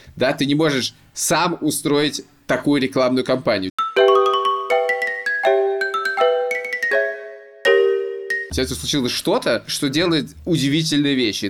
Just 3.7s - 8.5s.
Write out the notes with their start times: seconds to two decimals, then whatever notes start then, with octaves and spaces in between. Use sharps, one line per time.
3.79 E6
3.96 G4 B4 E5 G5 G6
4.08 C#6
4.15 D#6
4.26 D#6
4.34 C#6
4.45 C#6
4.70 B4 E5 G5 C#7
4.89 B6
5.02 B6
5.07 A#6
5.26 G#6
5.43 G4 C#5 E5 G5
5.81 G6
5.94 E6
6.05 G6
6.17 B4 E5 G5 E6
6.51 C#7
6.55 B6
6.65 C#7
6.73 B6
6.83 A#6
6.91 G#4 C#5 E5 G#6
7.65 G4 A#4 C#5 A#6
8.30 A#6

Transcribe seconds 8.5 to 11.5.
У тебя случилось что-то, что делает удивительные вещи.